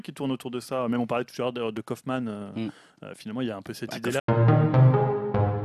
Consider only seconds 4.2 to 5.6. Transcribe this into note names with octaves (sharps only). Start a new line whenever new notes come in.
A#2
D#3
C3
G#3
G#2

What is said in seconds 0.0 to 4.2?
qui tournent autour de ça. Même on parlait tout à l'heure de, de Kaufman. euh, Mm. euh, finalement, il y a un peu cette Bah, idée-là.